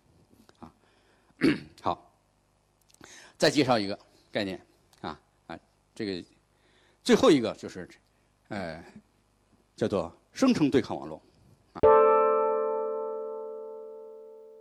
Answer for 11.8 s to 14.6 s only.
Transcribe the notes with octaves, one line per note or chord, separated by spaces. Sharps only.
A4 C5 D5